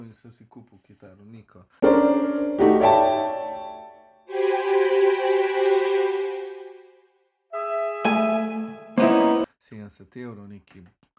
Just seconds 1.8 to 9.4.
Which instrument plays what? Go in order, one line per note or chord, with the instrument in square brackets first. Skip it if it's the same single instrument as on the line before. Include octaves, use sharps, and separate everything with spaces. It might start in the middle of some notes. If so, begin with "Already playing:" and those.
[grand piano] C#4 D4 A#4 C5 D5
A3 D#4 F#4 G4
C#5 D5 E5 G5 A5
[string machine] F#4 G4 C5 G5 G#5 B5
[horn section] G#4 E5
[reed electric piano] A3 [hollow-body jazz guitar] G#5
[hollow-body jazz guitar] A#3 B3 E4 [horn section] C#4 D#4 [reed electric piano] C5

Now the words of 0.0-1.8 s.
in sem si kupil kitaro, neko